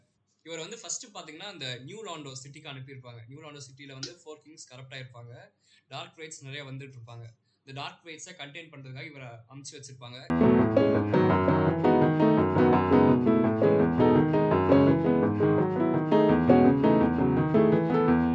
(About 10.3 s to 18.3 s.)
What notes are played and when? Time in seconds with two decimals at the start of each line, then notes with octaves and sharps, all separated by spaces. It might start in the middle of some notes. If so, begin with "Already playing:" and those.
Already playing: E2
10.41 B2 F#3 A3
10.59 A2
10.77 G#3 C#4
10.95 G#2
11.13 D#3 F#3 B3
11.30 F#2
11.48 D#3 F#3 C#4
11.66 E3
11.84 G#3 B3 D#4 F#4
12.01 D#3
12.20 A3 D#4
12.37 F#2
12.55 D#3 F#3 B3 F#4
12.73 F#2
12.91 C#3 G#3 B3 D#4
13.08 B2
13.26 A3 E4
13.44 A2
13.62 E3 G#3 C#4
13.80 E2
13.98 B2 G#3 D#4 A4
14.15 D#3
14.33 G#3 D#4
14.51 F#2
14.69 C#3 G#3 C#4
14.87 E3
15.04 G#3 B3
15.22 G#2
15.40 D#3 G#3
15.58 F#3
15.76 B3 E4
15.94 D#3
16.11 A3 D#4 G#4
16.29 E2
16.47 B2 G#3 C#4 F#4
16.65 C#3
16.83 E3 A3 D#4
17.01 E2
17.18 C#3 F#3
17.37 D#3
17.54 A3 E4 G#4
17.72 E3
17.90 B3 E4 A4
18.08 E2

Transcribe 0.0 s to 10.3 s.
இவர் வந்து ஃபர்ஸ்ட் பார்த்தீங்கன்னா அந்த நியூ லாண்டோ சிட்டிக்கு அனுப்பியிருப்பாங்க. நியூ லாண்டோ சிட்டியில் வந்து ஃபோர் கிங்ஸ் கரப்ட் இருப்பாங்க டார்க் ரைட்ஸ் நிறைய வந்துட்டு இருப்பாங்க இந்த டார்க் ரைட்ஸை கண்டெயின் பண்ணுறதுக்காக இவரை அமுச்சு வச்சிருப்பாங்க.